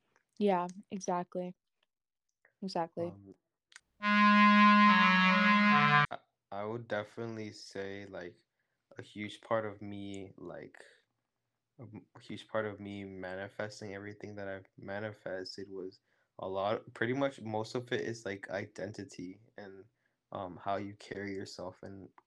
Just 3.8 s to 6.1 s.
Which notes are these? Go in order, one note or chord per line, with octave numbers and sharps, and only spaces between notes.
G#3
F#3
G#3
D3